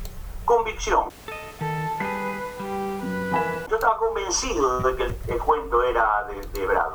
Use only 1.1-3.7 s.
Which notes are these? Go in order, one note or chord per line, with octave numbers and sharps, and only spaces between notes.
A4 D#5
D#3 A4
G3 G4 G#4 B4 C7
G3 G4
F#2 B4
F2 E3 A#4 E5 G#5 B5